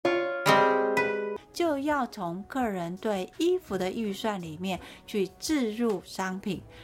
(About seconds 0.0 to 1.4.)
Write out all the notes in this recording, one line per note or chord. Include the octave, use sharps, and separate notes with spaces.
F4 C#5
G3 G#3 C4
B4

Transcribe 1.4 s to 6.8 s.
就要从客人对衣服的预算里面去置入商品，